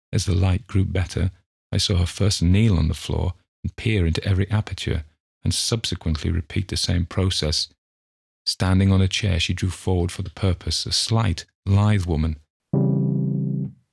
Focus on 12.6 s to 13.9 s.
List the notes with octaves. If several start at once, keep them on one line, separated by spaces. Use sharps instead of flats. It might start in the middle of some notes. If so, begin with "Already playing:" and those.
C#3 E3 G3 C4